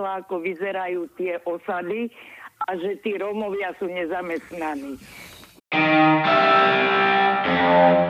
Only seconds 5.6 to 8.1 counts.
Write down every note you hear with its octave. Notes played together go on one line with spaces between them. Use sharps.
D#3
G3 E5
F2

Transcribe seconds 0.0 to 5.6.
ako vyzerajú tie osady a že tí Rómovia sú nezamestnaní.